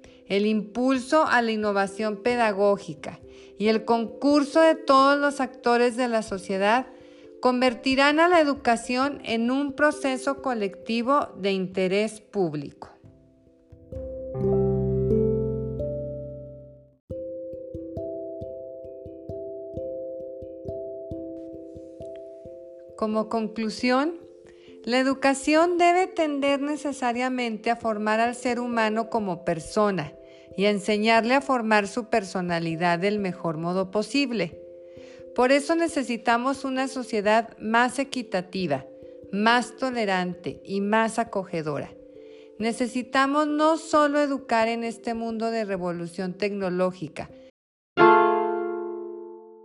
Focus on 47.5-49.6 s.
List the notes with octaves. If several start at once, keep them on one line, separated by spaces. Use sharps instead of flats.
A3 F4 G#4 F5